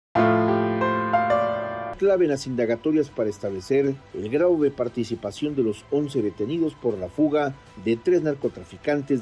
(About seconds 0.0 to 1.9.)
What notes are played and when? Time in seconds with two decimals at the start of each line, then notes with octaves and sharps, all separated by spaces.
0.15 A2 F3 A3 F4
0.48 G4
0.81 C5
1.13 F5
1.30 D5